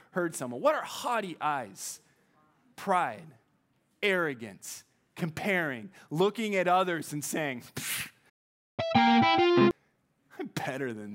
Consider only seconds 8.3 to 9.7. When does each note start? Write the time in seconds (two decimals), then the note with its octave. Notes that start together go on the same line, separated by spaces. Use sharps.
8.79 E5
8.95 A#3 G5 A#5
9.22 E4
9.38 F4
9.57 C3 G#3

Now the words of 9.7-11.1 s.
I'm better than